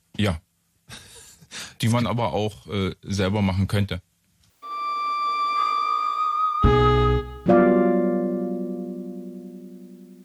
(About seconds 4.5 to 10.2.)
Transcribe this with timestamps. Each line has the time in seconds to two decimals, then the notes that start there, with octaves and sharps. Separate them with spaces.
4.68 D6
5.56 D#6
6.64 B1 G#4
7.46 F#3 G3 B3 F4 D5 F5